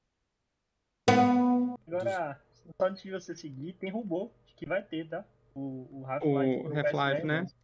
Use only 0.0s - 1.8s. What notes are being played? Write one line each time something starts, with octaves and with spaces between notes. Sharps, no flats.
B3